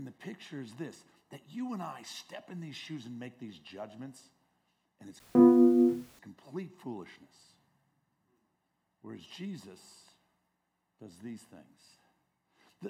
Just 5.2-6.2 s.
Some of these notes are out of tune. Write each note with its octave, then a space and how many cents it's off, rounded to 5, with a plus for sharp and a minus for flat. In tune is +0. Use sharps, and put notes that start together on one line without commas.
B3 +0 F4 +0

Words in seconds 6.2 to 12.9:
complete foolishness. Whereas Jesus, does these things. The,